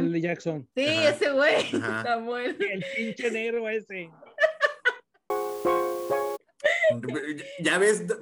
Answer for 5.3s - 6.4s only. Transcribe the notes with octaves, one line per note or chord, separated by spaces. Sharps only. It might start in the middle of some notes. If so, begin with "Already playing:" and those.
Already playing: F4 G#4 C5 F#5 C#6
F4 G#4 C5 F#5 C#6
G#4 C#5 F5 G#5 C#6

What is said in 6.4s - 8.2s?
Ya ves,